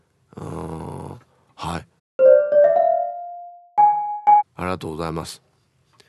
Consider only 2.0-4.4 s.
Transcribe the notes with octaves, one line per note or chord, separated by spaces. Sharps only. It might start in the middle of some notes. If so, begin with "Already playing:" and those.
C5
D5
D5
E5
F5
G#5
G#5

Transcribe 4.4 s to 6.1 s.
ありがとうございます。